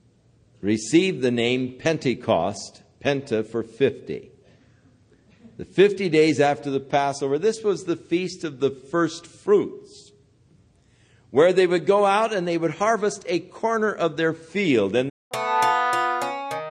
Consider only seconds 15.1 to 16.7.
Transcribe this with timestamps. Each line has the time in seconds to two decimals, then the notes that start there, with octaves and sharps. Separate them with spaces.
15.34 A3 B3
15.62 F4
15.93 F4
16.22 C#4
16.51 D#3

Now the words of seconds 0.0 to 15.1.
received the name Pentecost, Penta for 50. The 50 days after the Passover, this was the feast of the first fruits, where they would go out and they would harvest a corner of their field and